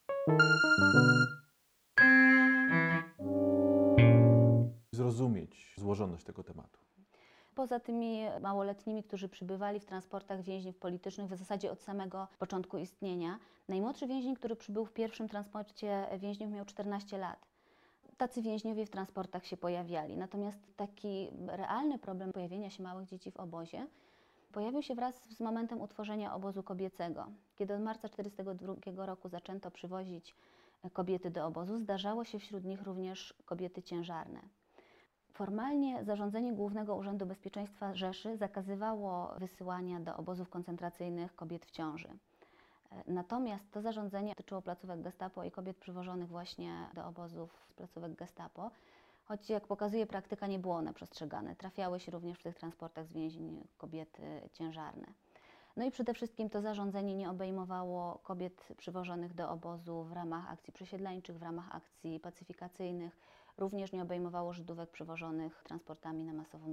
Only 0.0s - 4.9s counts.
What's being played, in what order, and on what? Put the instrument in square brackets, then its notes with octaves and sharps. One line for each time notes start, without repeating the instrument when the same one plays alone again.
[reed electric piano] C#5
D#3 E4 A4
[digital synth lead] F6
[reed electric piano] D#4
G2 D4
B2 D3 B3
[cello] C4 [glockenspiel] G#6
[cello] E3
[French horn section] G2 C#4 D5
[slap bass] A#2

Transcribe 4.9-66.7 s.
zrozumieć złożoność tego tematu. Poza tymi małoletnimi, którzy przybywali w transportach więźniów politycznych w zasadzie od samego początku istnienia, najmłodszy więzień, który przybył w pierwszym transporcie więźniów miał 14 lat. Tacy więźniowie w transportach się pojawiali. Natomiast taki realny problem pojawienia się małych dzieci w obozie Pojawił się wraz z momentem utworzenia obozu kobiecego. Kiedy od marca 1942 roku zaczęto przywozić kobiety do obozu, zdarzało się wśród nich również kobiety ciężarne. Formalnie zarządzenie Głównego Urzędu Bezpieczeństwa Rzeszy zakazywało wysyłania do obozów koncentracyjnych kobiet w ciąży. Natomiast to zarządzenie dotyczyło placówek Gestapo i kobiet przywożonych właśnie do obozów z placówek Gestapo choć jak pokazuje praktyka, nie było one przestrzegane. Trafiały się również w tych transportach z więzień kobiety ciężarne. No i przede wszystkim to zarządzenie nie obejmowało kobiet przywożonych do obozu w ramach akcji przesiedleńczych, w ramach akcji pacyfikacyjnych. Również nie obejmowało Żydówek przywożonych transportami na masową